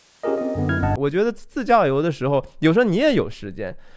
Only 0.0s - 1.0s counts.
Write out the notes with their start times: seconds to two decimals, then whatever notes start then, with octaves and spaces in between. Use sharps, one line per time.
0.23 C#4 F4 G4 G#4 A#4 D#5
0.38 C4 D#5
0.55 F#2 D3 B3
0.69 F#2 E4 F6 G#6
0.82 G1 G2 D#5 F#5 A5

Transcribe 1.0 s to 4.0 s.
我觉得自驾游的时候，有时候你也有时间。